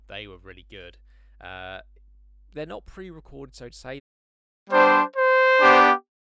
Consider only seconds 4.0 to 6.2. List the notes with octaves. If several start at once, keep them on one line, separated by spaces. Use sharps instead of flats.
G3 B3 D4 C5
C5
B3 D4 G4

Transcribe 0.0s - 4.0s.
They were really good. Uh, they're not pre-recorded, so to say.